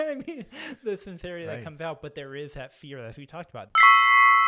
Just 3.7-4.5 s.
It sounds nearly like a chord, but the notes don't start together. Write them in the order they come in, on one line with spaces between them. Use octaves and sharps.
E6 C7 B6 C#6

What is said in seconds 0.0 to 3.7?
I mean, the sincerity Right. that comes out. But there is that fear, as we talked about.